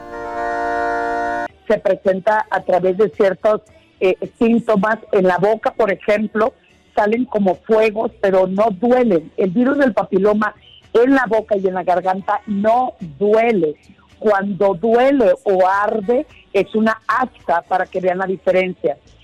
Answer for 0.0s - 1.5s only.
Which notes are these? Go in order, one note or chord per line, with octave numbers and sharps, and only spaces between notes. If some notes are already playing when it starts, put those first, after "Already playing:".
Already playing: A#3 D4 F4
A#4
A4
A#4